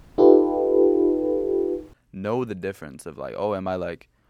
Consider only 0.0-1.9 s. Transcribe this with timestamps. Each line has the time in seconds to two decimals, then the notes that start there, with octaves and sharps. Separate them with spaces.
0.18 D#4 F4 G4 A4 B4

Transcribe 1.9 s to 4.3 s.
know the difference of like, oh, am I like